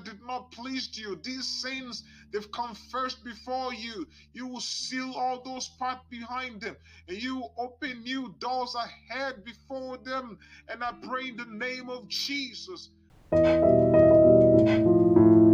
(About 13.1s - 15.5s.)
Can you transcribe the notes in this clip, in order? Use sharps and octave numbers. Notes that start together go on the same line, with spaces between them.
E2 D#5
B2 G3 E5
E2 D#5
E5
D#5
B2 G3
A2
F3
A2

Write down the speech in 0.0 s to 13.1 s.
did not please you, these sins they've come first before you. You will seal all those parts behind them, and you will open new doors ahead before them. And I pray in the name of Jesus